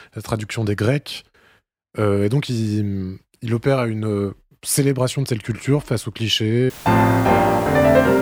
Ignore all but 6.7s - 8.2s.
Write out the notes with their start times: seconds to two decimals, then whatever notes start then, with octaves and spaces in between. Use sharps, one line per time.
6.86 A1 A2 F3 C4 A5
7.25 A1 G2 F3 A#3 G5
7.65 F1 F2 D3 A3
7.75 D5
7.84 E5
7.95 C5
8.05 C3 G3 A#4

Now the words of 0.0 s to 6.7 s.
la traduction des Grecs. Euh, et donc, il, il opère une euh, célébration de cette culture face aux clichés.